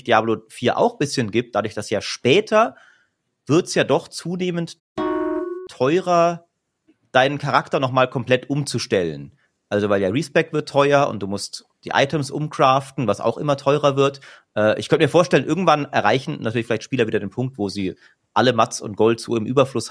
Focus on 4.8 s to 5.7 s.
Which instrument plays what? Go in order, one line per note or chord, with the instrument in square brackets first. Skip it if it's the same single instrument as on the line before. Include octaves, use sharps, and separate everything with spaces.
[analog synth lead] D#4 [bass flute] F4 [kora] F#4